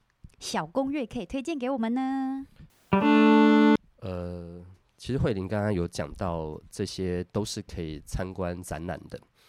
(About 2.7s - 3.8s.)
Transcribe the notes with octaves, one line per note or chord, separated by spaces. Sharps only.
G3
A3 D4